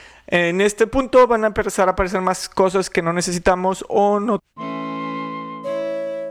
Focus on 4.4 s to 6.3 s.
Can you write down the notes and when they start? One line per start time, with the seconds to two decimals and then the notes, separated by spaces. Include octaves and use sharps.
4.57 E3 A3 C#4 C6
5.64 E4 C#5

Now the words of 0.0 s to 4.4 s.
En este punto van a empezar a aparecer más cosas que no necesitamos o no